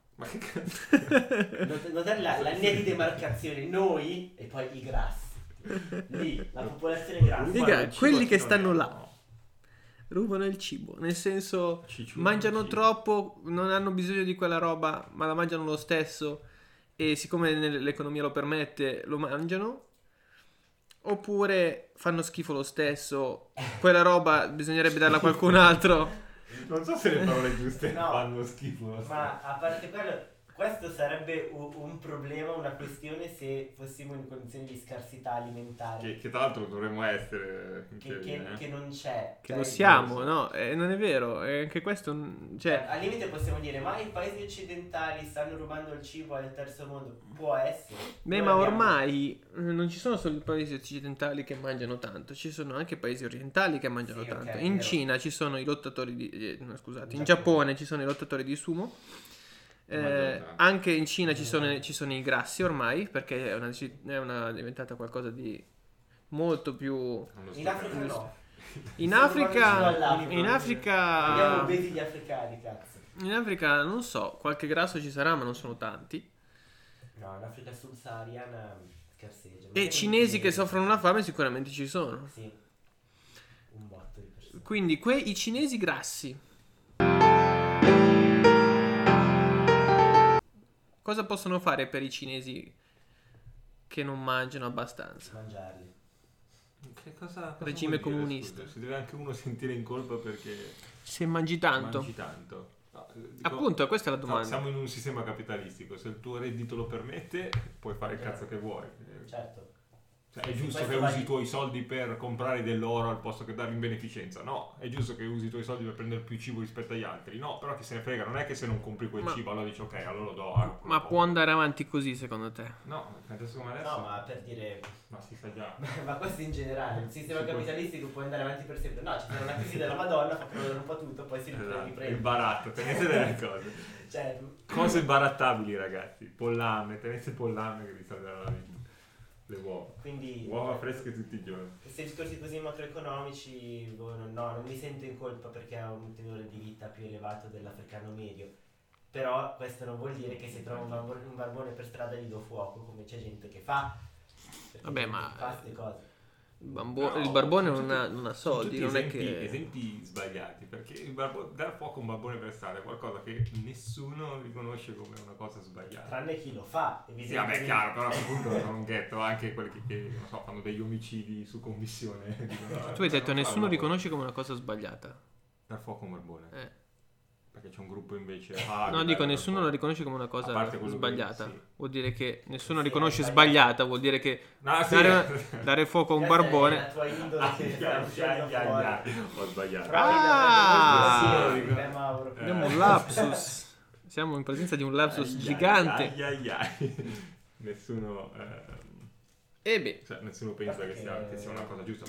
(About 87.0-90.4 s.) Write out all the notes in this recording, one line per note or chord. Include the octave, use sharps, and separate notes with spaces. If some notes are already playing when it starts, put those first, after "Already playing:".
Already playing: F2 C3 G3 F4
A4
A2 E3 G3
A#4
F2 C3 G3
A#4
G4
A4
A4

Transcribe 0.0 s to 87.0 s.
Ma che cazzo? Not- Notare la, la linea di demarcazione, noi e poi i grassi. Lì, la popolazione grassa. Rubano il cibo quelli che stanno là. no. Rubano il cibo, nel senso Ciccione mangiano troppo, non hanno bisogno di quella roba, ma la mangiano lo stesso e siccome l'economia lo permette, lo mangiano. Oppure fanno schifo lo stesso, quella roba bisognerebbe darla a qualcun altro. Non so se le parole giuste No. fanno schifo. Ma a parte quello, questo sarebbe un, un problema, una questione se fossimo in condizioni di scarsità alimentare. Che, che tra l'altro dovremmo essere in Che, che- eh. che non c'è. Che Cioè, lo siamo, no? Eh, non è vero, e anche questo... Cioè, al limite possiamo dire, ma i paesi occidentali stanno rubando il cibo al terzo mondo. Può essere. beh, Noi ma abbiamo- ormai eh, non ci sono solo i paesi occidentali che mangiano tanto, ci sono anche paesi orientali che mangiano Sì, tanto. è In. Cina ci sono i lottatori di... eh, no, scusate, in In Giappone Giappone. ci sono i lottatori di sumo. Eh, anche in Cina ci sono, ci sono i grassi ormai, perché è una, è una- diventata qualcosa di molto più... In Africa no. In Africa, in Abbiamo Africa, gli africani, cazzo. in Africa non so, qualche grasso ci sarà, ma non sono tanti. No, in Africa subsahariana scarseggia. E cinesi in- che soffrono la fame sicuramente ci sono. Sì. Un botto di persone. Quindi quei i cinesi grassi,